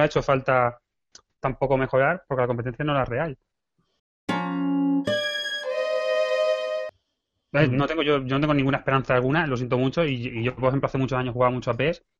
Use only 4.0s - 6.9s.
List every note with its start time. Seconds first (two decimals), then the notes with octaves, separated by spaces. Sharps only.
4.29 F3 C#4 A#5
5.07 D5 G#6
5.69 C5 D#5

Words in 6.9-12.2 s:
No tengo yo, yo no tengo ninguna esperanza alguna, lo siento mucho, y, yo, por ejemplo, hace muchos años jugaba mucho a PES,